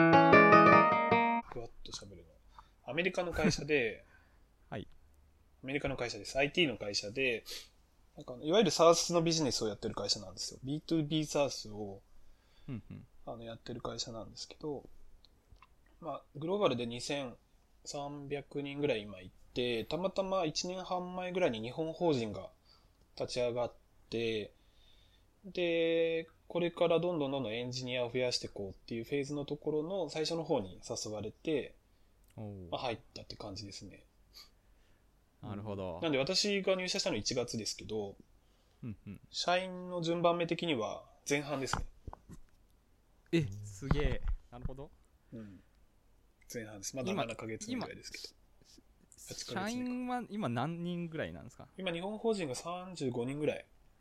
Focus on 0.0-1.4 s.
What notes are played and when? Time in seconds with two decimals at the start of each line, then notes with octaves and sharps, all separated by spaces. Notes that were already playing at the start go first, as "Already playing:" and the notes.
Already playing: E3
0.13 C#4 C#5
0.33 G#3 D5
0.52 E3 D#5
0.66 D5
0.72 A#3 D#5
0.92 A#3
1.11 A#3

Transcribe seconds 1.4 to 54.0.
ふわっと喋るの。アメリカの会社で、はいアメリカの会社です。IT の会社で、なんか、いわゆる SaaS のビジネスをやってる会社なんですよ。B2B SaaS を うんうんあのやってる会社なんですけど、まあ、グローバルで2300 人ぐらい今いて、たまたま1年半前ぐらいに日本法人が 立ち上がって、で、これからどんどんどんどんエンジニアを増やしていこうっていうフェーズのところの最初の方に誘われて、まあ、入ったって感じですね。なるほどなんで私が入社したの1月ですけど、うんうん社員の順番目的には前半ですね。えすげえなるほどうん。前半です。まだ今7ヶ月ぐらいですけど。8ヶ社月員は今何人ぐらいなんですか？今、日本法人が35人ぐらい。